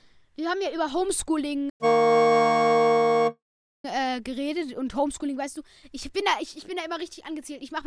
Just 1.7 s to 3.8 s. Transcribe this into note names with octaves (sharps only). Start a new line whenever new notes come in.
D#3 A#3 C#6